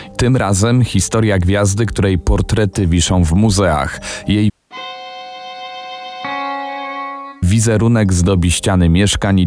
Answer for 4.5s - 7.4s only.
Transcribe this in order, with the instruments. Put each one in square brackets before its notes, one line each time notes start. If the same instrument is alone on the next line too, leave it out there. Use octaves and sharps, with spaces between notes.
[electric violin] C5 F#5
[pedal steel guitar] C#4